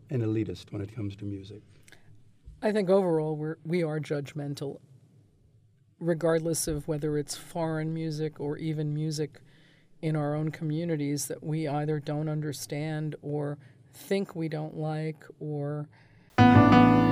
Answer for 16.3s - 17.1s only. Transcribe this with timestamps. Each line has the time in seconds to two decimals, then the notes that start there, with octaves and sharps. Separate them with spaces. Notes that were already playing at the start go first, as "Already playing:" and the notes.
16.38 A1 B3
16.55 A1 D4
16.71 E3 B3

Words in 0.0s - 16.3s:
and elitist when it comes to music? I think overall we're, we are judgmental regardless of whether it's foreign music or even music in our own communities that we either don't understand or think we don't like or